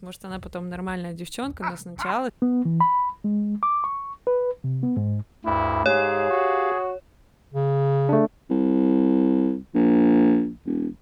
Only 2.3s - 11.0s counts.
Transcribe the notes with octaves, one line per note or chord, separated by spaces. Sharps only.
B3
E3
B5
G#3
D6
C#6
B4
C3
B3
G#2
D2 G2 E4
G#2 G4 G#4 C#5 F5
F#4
C#3
A3 D4
C2
A#1
E1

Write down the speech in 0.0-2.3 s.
может, она потом нормальная девчонка, но сначала